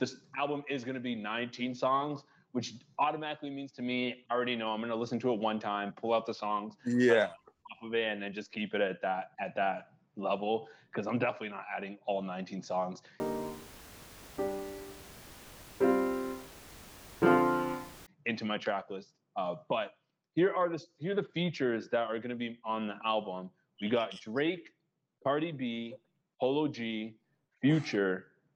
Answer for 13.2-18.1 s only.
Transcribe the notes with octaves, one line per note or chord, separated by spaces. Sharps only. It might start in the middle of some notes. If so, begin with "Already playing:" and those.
Already playing: D3 G3 A#3 D#4 G4
G3 D4 G4
G3 C4 F4
D3 F3 C4 F4